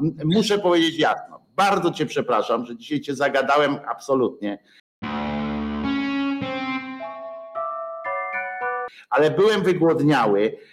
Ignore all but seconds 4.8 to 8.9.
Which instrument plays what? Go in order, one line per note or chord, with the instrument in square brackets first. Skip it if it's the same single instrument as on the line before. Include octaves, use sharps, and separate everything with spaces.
[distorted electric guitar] D2
C#4
C4
[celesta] E5 G#5 C#6
E5 F5 D6 E6
C#5 F#5 B5 D6 A6 C7
F#5 B5 F#6 A6 C#7 D7
B4 F#5 B5 D6 F#6